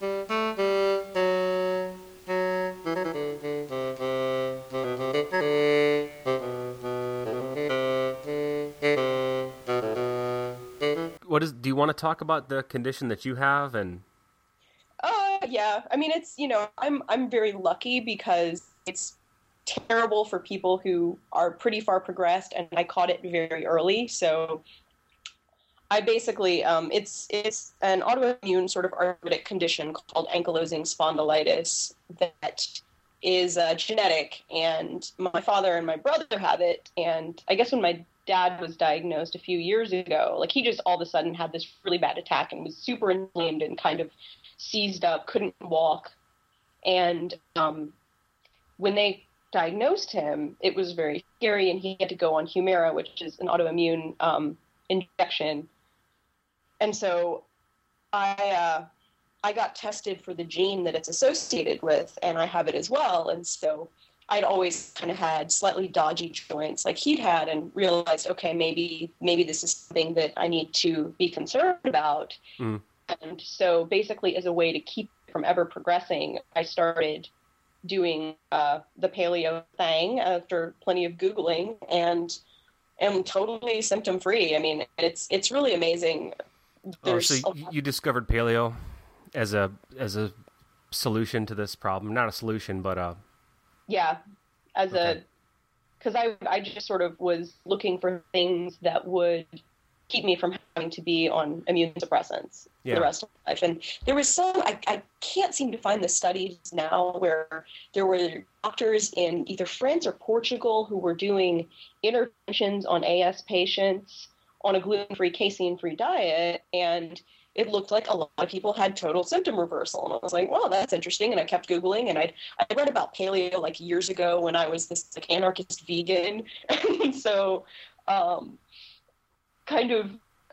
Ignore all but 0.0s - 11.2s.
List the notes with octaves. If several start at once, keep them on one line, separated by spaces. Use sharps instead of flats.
G3
A3
G3
F#3
F#3
E3
F#3
E3
D3
D3
C3
C3
C3
B2
C3
D3
F#3
D3
C3
B2
B2
A2
B2
C3
D3
C3
D3
D3
C3
B2
A2
B2
D3
E3